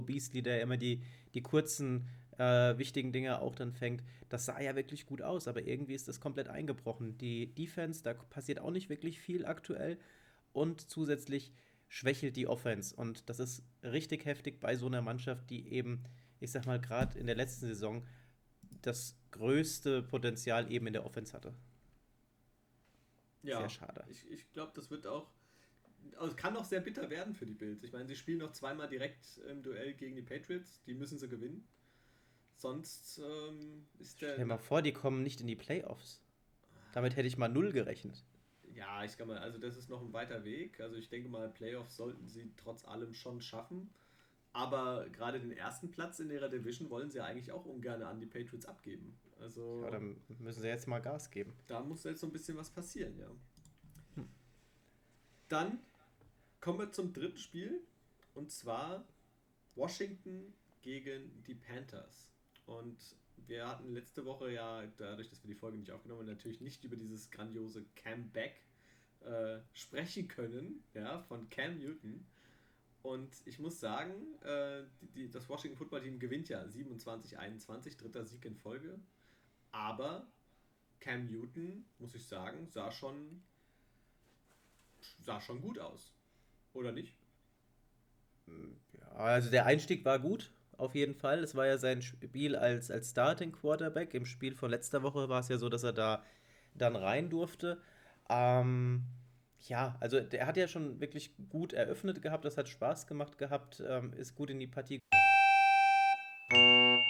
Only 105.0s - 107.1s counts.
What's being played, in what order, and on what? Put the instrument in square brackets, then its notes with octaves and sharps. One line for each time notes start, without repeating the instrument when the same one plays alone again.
[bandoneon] G5 [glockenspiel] E7
[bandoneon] B2 [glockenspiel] C#7 F7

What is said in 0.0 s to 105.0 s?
Beasley, der immer die, die kurzen äh, wichtigen Dinge auch dann fängt. Das sah ja wirklich gut aus, aber irgendwie ist das komplett eingebrochen. Die Defense, da passiert auch nicht wirklich viel aktuell und zusätzlich schwächelt die Offense und das ist richtig heftig bei so einer Mannschaft, die eben, ich sag mal, gerade in der letzten Saison das größte Potenzial eben in der Offense hatte. Ja, sehr schade. Ich, ich glaube, das wird auch. Also es kann auch sehr bitter werden für die Bills. Ich meine, sie spielen noch zweimal direkt im Duell gegen die Patriots. Die müssen sie gewinnen. Sonst ähm, ist der. Stell dir mal vor, die kommen nicht in die Playoffs. Damit hätte ich mal null gerechnet. Ja, ich kann mal, also das ist noch ein weiter Weg. Also ich denke mal, Playoffs sollten sie trotz allem schon schaffen. Aber gerade den ersten Platz in ihrer Division wollen sie ja eigentlich auch ungern an die Patriots abgeben. Also, ja, dann müssen sie jetzt mal Gas geben. Da muss jetzt so ein bisschen was passieren, ja. Hm. Dann kommen wir zum dritten Spiel. Und zwar Washington gegen die Panthers. Und wir hatten letzte Woche ja, dadurch, dass wir die Folge nicht aufgenommen haben, natürlich nicht über dieses grandiose Comeback äh, sprechen können, ja, von Cam Newton. Und ich muss sagen, äh, die, die, das Washington Football Team gewinnt ja 27-21, dritter Sieg in Folge. Aber Cam Newton, muss ich sagen, sah schon, sah schon gut aus. Oder nicht? Also der Einstieg war gut, auf jeden Fall. Es war ja sein Spiel als, als Starting Quarterback. Im Spiel von letzter Woche war es ja so, dass er da dann rein durfte. Ähm, ja, also der hat ja schon wirklich gut eröffnet gehabt, das hat Spaß gemacht gehabt, ähm, ist gut in die Partie